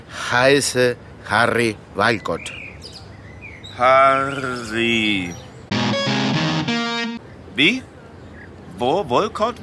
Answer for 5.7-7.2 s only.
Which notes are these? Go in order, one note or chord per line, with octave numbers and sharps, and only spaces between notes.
G#2 B2
C#5
C3 G#3
E2 D#3
A#3